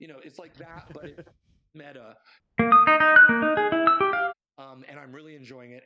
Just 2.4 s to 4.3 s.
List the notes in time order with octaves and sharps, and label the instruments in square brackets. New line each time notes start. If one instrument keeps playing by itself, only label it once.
[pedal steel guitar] A#3
D#6
D#4
D#4
F#6
A#3
D#4
G#4
E4
E6
G4
F5